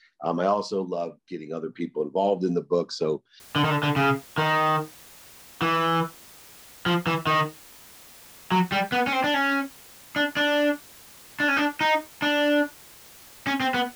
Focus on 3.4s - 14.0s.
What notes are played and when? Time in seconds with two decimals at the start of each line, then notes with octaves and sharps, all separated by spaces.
3.56 D3
3.64 D#3
3.70 D3
3.83 D3
3.96 C#3
4.38 D#3
5.62 E3
6.86 F3
7.07 E3
7.27 D#3
8.52 F#3
8.72 G3
8.92 B3
9.07 C#4
9.13 C4
9.24 D4
9.34 C#4
10.16 D4
10.37 D4
11.40 D4
11.48 C#4
11.57 D4
11.81 D#4
12.22 D4
13.47 C#4
13.60 C4
13.74 B3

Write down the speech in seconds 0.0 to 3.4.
Um, I also love getting other people involved in the book. So,